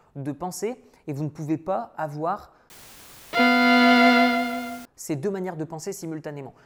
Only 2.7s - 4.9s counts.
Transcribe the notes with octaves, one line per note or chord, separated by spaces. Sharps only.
B3 F5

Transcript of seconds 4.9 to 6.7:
ces deux manières de penser simultanément.